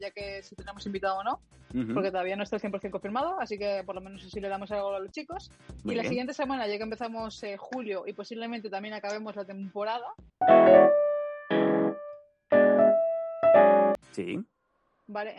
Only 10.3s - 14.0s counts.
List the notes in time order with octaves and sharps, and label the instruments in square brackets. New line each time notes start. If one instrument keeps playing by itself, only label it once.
[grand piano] F#5
[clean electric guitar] E3 G#3 B3 F#4 [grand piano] E5
[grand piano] C#5
D5
[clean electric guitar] F#2 C#3 E3 G#3
[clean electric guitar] B2 G#3 D4 [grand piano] D5
[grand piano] E5
E5
[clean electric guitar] G#2 F#3 C#4 G#4 [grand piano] D5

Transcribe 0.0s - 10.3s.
Ya que si tenemos invitado o no, porque todavía no está el 100% confirmado, así que por lo menos así le damos algo a los chicos. Muy y la siguiente semana, ya que empezamos eh, julio y posiblemente también acabemos la temporada,